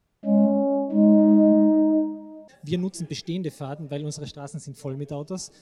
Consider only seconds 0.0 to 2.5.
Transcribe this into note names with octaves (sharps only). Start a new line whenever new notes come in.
G#3 C#4
G#3 D#4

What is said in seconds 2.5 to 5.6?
Wir nutzen bestehende Fahrten, weil unsere Straßen sind voll mit Autos.